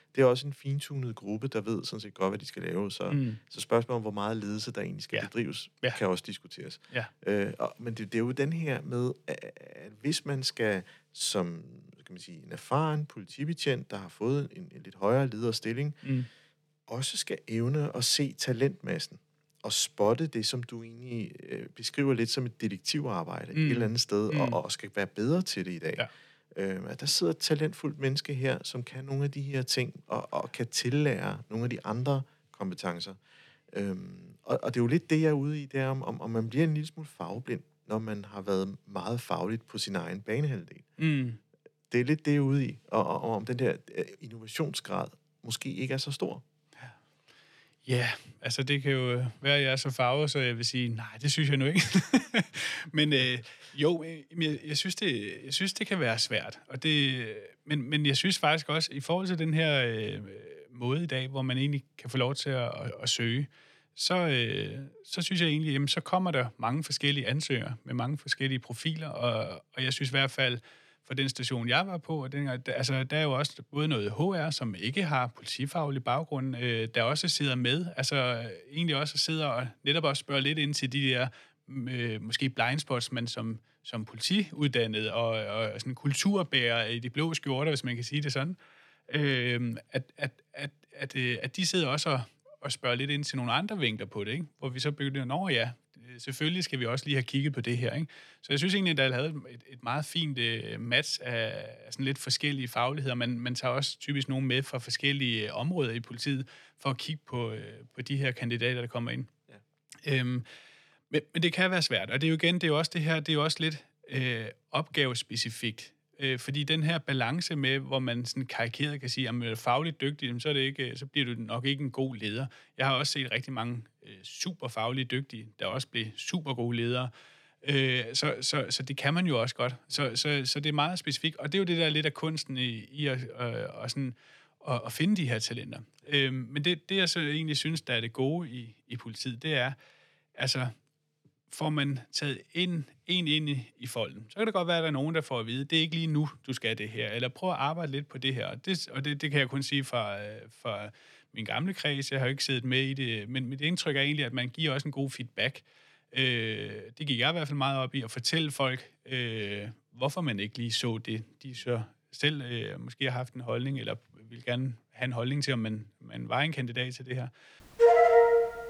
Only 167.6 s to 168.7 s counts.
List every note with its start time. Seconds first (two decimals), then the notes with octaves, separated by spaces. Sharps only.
167.79 A#4
167.87 F5
167.95 E5
168.03 F5
168.11 A#4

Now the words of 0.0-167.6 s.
det er også en fintunet gruppe, der ved sådan set godt, hvad de skal lave. Så, mm. så spørgsmålet om, hvor meget ledelse der egentlig skal ja. bedrives, ja. kan også diskuteres. Ja. Øh, og, men det, det er jo den her med, at, at hvis man skal som kan man sige, en erfaren politibetjent, der har fået en, en lidt højere lederstilling, mm. også skal evne at se talentmassen og spotte det, som du egentlig øh, beskriver lidt som et detektivarbejde mm. et eller andet sted, mm. og, og skal være bedre til det i dag. Ja. Øh, at der sidder et talentfuldt menneske her, som kan nogle af de her ting, og, og kan tillære nogle af de andre kompetencer. Øhm, og, og det er jo lidt det, jeg er ude i, det er, om, om, om man bliver en lille smule farveblind, når man har været meget fagligt på sin egen banehalvdel. Mm. Det er lidt det, jeg er ude i, og, og, og om den der øh, innovationsgrad måske ikke er så stor. Ja, altså det kan jo øh, være, at jeg er så farvet, så jeg vil sige, nej, det synes jeg nu ikke. men øh, jo, jeg, jeg, synes det, jeg synes, det kan være svært. Og det, men, men jeg synes faktisk også, i forhold til den her øh, måde i dag, hvor man egentlig kan få lov til at, at, at søge, så, øh, så synes jeg egentlig, jamen, så kommer der mange forskellige ansøgere med mange forskellige profiler, og, og jeg synes i hvert fald, for den station, jeg var på. Og den, altså, der er jo også både noget HR, som ikke har politifaglig baggrund, øh, der også sidder med. Altså egentlig også sidder og netop også spørger lidt ind til de der øh, måske blindspots, men som, som politiuddannet og, og sådan kulturbærer i de blå skjorter, hvis man kan sige det sådan. Øh, at, at, at, at, øh, at de sidder også og, og spørger lidt ind til nogle andre vinkler på det, ikke? hvor vi så begynder, at ja, Øh, selvfølgelig skal vi også lige have kigget på det her. Ikke? Så jeg synes egentlig, at der havde et, et meget fint uh, match af, sådan lidt forskellige fagligheder. Man, man tager også typisk nogen med fra forskellige uh, områder i politiet for at kigge på, uh, på de her kandidater, der kommer ind. Ja. Øhm, men, men det kan være svært, og det er jo igen, det er jo også det her, det er jo også lidt uh, opgavespecifikt. Øh, fordi den her balance med, hvor man sådan karikeret kan sige, at man er fagligt dygtig, så, er det ikke, øh, så bliver du nok ikke en god leder. Jeg har også set rigtig mange øh, super fagligt dygtige, der også bliver super gode ledere. Øh, så, så, så det kan man jo også godt. Så, så, så det er meget specifikt, og det er jo det der lidt af kunsten i, i at, øh, og sådan, at, at finde de her talenter. Øh, men det, det, jeg så egentlig synes, der er det gode i, i politiet, det er, altså, får man taget en, en ind i, i folden, så kan det godt være, at der er nogen, der får at vide, det er ikke lige nu, du skal det her, eller prøv at arbejde lidt på det her. Og det, og det, det kan jeg kun sige fra, øh, fra min gamle kreds, jeg har jo ikke siddet med i det, men mit indtryk er egentlig, at man giver også en god feedback. Øh, det gik jeg i hvert fald meget op i, at fortælle folk, øh, hvorfor man ikke lige så det, de så selv øh, måske har haft en holdning, eller vil gerne have en holdning til, om man, man var en kandidat til det her.